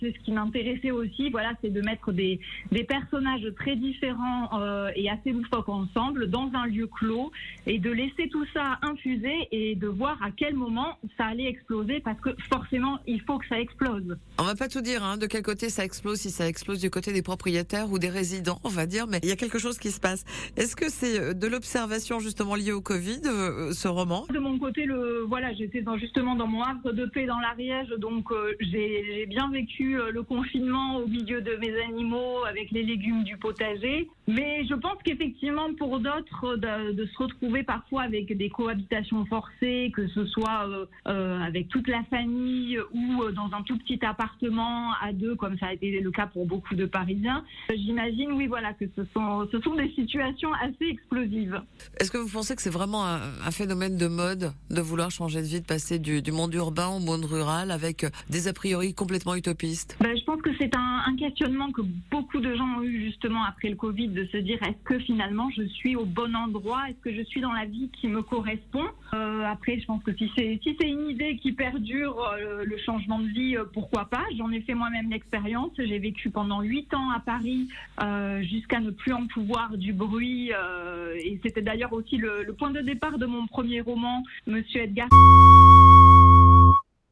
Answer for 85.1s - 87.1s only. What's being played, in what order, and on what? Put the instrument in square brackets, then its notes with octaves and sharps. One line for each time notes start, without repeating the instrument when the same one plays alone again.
[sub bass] F2 [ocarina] C#6